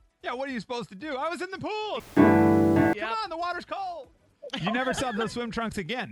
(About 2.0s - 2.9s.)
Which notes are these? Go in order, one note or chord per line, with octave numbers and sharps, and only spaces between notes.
G2 D3 E3 A3
D3 A3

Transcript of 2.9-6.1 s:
Come on, the water's cold. You never saw those swim trunks again.